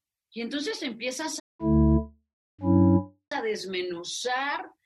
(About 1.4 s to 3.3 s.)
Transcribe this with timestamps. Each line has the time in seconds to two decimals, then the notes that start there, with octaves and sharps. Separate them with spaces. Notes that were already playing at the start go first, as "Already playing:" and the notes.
1.61 D2 D3 A3 E4
2.61 G2 F#3 C#4 E4